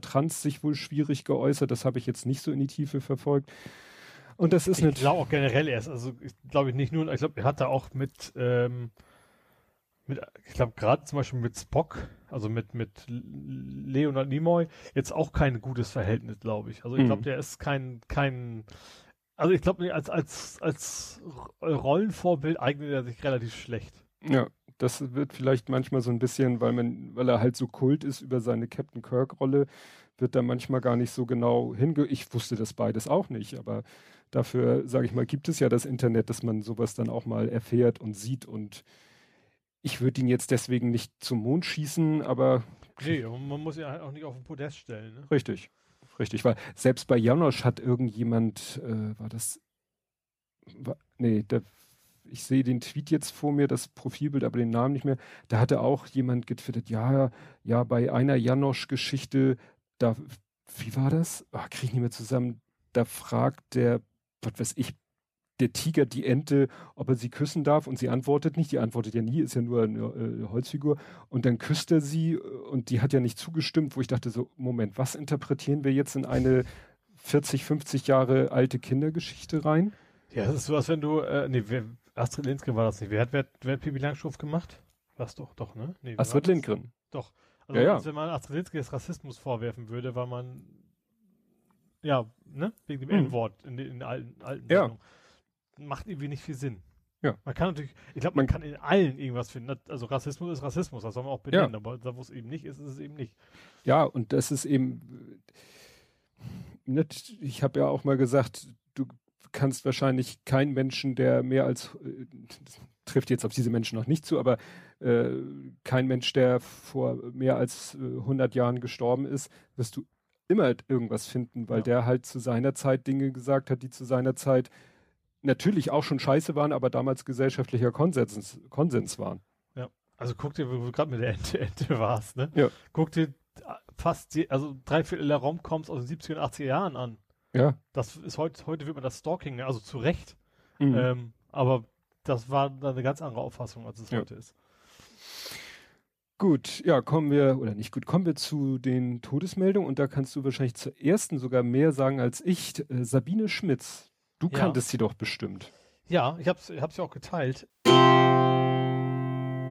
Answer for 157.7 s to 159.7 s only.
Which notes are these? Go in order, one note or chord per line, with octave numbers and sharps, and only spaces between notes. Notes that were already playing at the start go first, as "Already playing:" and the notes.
C3 F3 C4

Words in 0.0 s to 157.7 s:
Trans sich wohl schwierig geäußert. Das habe ich jetzt nicht so in die Tiefe verfolgt. Und das ist ich glaube auch generell erst, also ich glaube nicht nur, ich glaube, er hat da auch mit, ähm, mit, ich glaube gerade zum Beispiel mit Spock, also mit mit Leonard Nimoy, jetzt auch kein gutes Verhältnis, glaube ich. Also ich glaube, mhm. der ist kein kein, also ich glaube, als als als Rollenvorbild eignet er sich relativ schlecht. Ja, das wird vielleicht manchmal so ein bisschen, weil man, weil er halt so kult ist über seine Captain Kirk Rolle, wird da manchmal gar nicht so genau hinge. Ich wusste das beides auch nicht, aber dafür, sage ich mal, gibt es ja das Internet, dass man sowas dann auch mal erfährt und sieht und ich würde ihn jetzt deswegen nicht zum Mond schießen, aber. Nee, man muss ihn halt auch nicht auf den Podest stellen. Ne? Richtig, richtig, weil selbst bei Janosch hat irgendjemand, äh, war das, war, nee, der, ich sehe den Tweet jetzt vor mir, das Profilbild, aber den Namen nicht mehr. Da hatte auch jemand getwittert, ja, ja, bei einer Janosch-Geschichte, da, wie war das? Ach, krieg ich nicht mehr zusammen. Da fragt der was weiß ich, der Tiger die Ente, ob er sie küssen darf und sie antwortet nicht. Die antwortet ja nie, ist ja nur eine äh, Holzfigur. Und dann küsst er sie äh, und die hat ja nicht zugestimmt, wo ich dachte so, Moment, was interpretieren wir jetzt in eine 40, 50 Jahre alte Kindergeschichte rein? Ja, das ist so, als wenn du, äh, nee, wer, Astrid Lindgren war das nicht. Wer hat, wer, wer hat Pipi Langstrumpf gemacht? Was doch, doch, ne? Nee, Astrid Lindgren. Doch. Also, ja, ja. wenn man Astrid Lindgren Rassismus vorwerfen würde, weil man ja, ne? Wegen dem mhm. N-Wort in, in, den alten, alten ja. Macht irgendwie nicht viel Sinn. Ja. Man kann natürlich, ich glaube, man kann in allen irgendwas finden. Also Rassismus ist Rassismus, das soll man auch benennen, ja. aber da, wo es eben nicht ist, ist es eben nicht. Ja, und das ist eben, nicht, ich habe ja auch mal gesagt, du kannst wahrscheinlich keinen Menschen, der mehr als, äh, trifft jetzt auf diese Menschen noch nicht zu, aber äh, kein Mensch, der vor mehr als äh, 100 Jahren gestorben ist, wirst du immer halt irgendwas finden, weil ja. der halt zu seiner Zeit Dinge gesagt hat, die zu seiner Zeit natürlich auch schon scheiße waren, aber damals gesellschaftlicher Konsens, Konsens waren. Ja, also guck dir, wo du gerade mit der Ente, Ente warst, ne? Ja. Guck dir fast, die, also drei Viertel der Romcoms aus den 70er und 80er Jahren an. Ja. Das ist heute, heute wird man das Stalking, ne? also zu Recht. Mhm. Ähm, aber das war dann eine ganz andere Auffassung, als es ja. heute ist. Gut, ja, kommen wir, oder nicht gut, kommen wir zu den Todesmeldungen und da kannst du wahrscheinlich zur ersten sogar mehr sagen als ich. Äh, Sabine Schmitz, du ja. kanntest sie doch bestimmt. Ja, ich hab's, ich hab's ja auch geteilt.